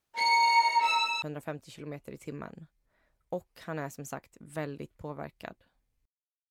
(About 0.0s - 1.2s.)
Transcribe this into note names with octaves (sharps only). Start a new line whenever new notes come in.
A#5 C#7
E6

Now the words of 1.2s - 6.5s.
150 kilometer i timmen. Och han är som sagt väldigt påverkad.